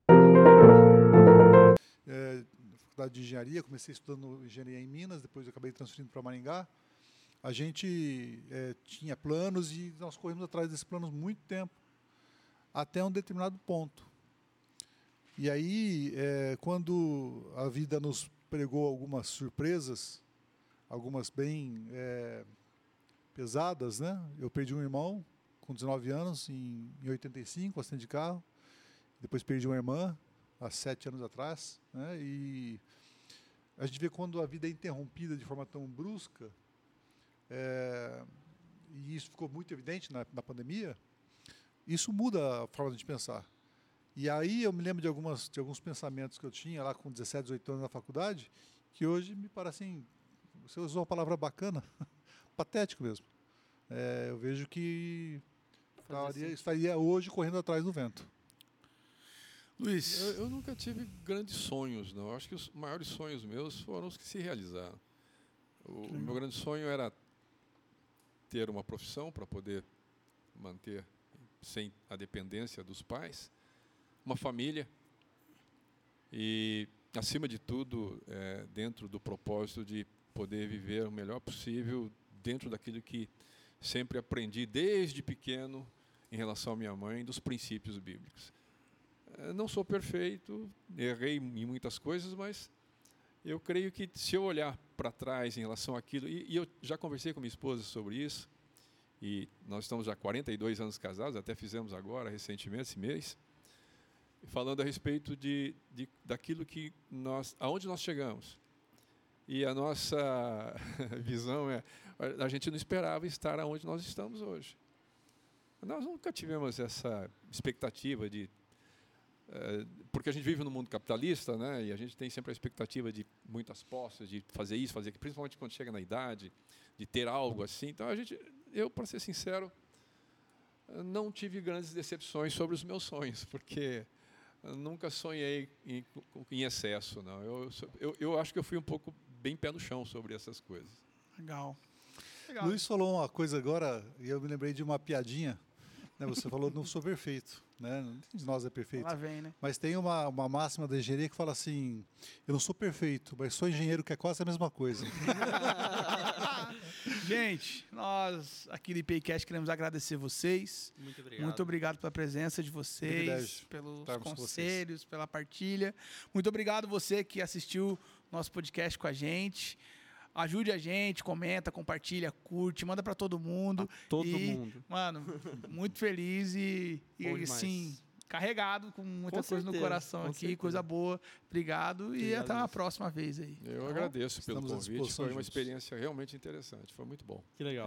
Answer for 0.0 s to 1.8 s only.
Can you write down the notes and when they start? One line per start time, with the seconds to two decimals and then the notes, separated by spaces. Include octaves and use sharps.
0.09 C3 F3 A#4
0.35 C5
0.46 A#4
0.58 A#2 F3 A4
0.69 A#4
1.13 A2 F3 A4
1.27 A#4
1.40 A#4
1.53 C5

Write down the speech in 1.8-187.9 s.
é, faculdade de engenharia, comecei estudando engenharia em Minas, depois acabei transferindo para Maringá. A gente é, tinha planos e nós corremos atrás desses planos muito tempo, até um determinado ponto. E aí, é, quando a vida nos pregou algumas surpresas, algumas bem é, pesadas, né? Eu perdi um irmão com 19 anos, em, em 85, acidente de carro. Depois perdi uma irmã, há sete anos atrás. Né? E a gente vê quando a vida é interrompida de forma tão brusca, é, e isso ficou muito evidente na, na pandemia, isso muda a forma de pensar. E aí eu me lembro de, algumas, de alguns pensamentos que eu tinha lá com 17, 18 anos na faculdade, que hoje me parecem, você usou uma palavra bacana, patético mesmo. É, eu vejo que estaria, sentido. estaria hoje correndo atrás do vento. Luiz, Eu, eu nunca tive grandes sonhos, não. Eu acho que os maiores sonhos meus foram os que se realizaram. O, o meu grande sonho era ter uma profissão para poder manter sem a dependência dos pais, uma família e, acima de tudo, eh, dentro do propósito de poder viver o melhor possível dentro daquilo que sempre aprendi desde pequeno em relação à minha mãe, dos princípios bíblicos. Eh, Não sou perfeito, errei em muitas coisas, mas eu creio que se eu olhar para trás em relação àquilo, e, e eu já conversei com minha esposa sobre isso, e nós estamos já 42 anos casados, até fizemos agora, recentemente, esse mês, falando a respeito de, de daquilo que nós, aonde nós chegamos. E a nossa visão é, a gente não esperava estar aonde nós estamos hoje. Nós nunca tivemos essa expectativa de eh, porque a gente vive no mundo capitalista, né? E a gente tem sempre a expectativa de muitas posses, de fazer isso, fazer aquilo, principalmente quando chega na idade, de ter algo assim. Então a gente, eu, para ser sincero, não tive grandes decepções sobre os meus sonhos, porque nunca sonhei em, em excesso, não. Eu, eu, eu acho que eu fui um pouco bem pé no chão sobre essas coisas. legal. Legal. Luiz falou uma coisa agora, e eu me lembrei de uma piadinha né, você falou, não sou perfeito, né? Nenhum de nós é perfeito. Lá vem, né? Mas tem uma, uma máxima da engenharia que fala assim: eu não sou perfeito, mas sou engenheiro que é quase a mesma coisa. Gente, nós aqui do IPCast queremos agradecer vocês. Muito obrigado. Muito obrigado pela presença de vocês, Privilégio pelos conselhos, pela partilha. Muito obrigado você que assistiu nosso podcast com a gente. Ajude a gente, comenta, compartilha, curte, manda para todo mundo. todo E, mundo. Mano, muito feliz e, e demais. assim, carregado com muita Com coisa no certeza, coração com aqui, certeza. coisa boa. Obrigado e até uma Luiz. próxima vez aí. Eu Tá agradeço pelo convite. Foi uma experiência realmente interessante. Foi muito bom. Que legal.